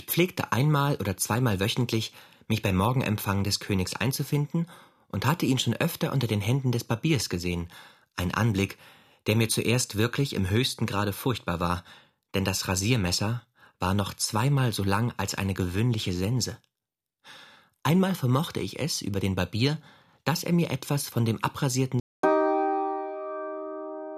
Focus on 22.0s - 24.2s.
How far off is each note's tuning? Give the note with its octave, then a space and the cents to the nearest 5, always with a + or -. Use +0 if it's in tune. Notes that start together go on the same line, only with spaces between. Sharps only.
D#4 +5 G4 -10